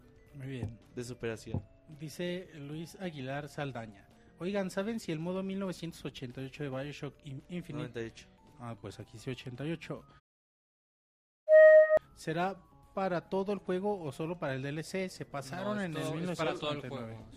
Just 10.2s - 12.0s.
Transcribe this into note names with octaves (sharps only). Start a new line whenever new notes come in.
D#5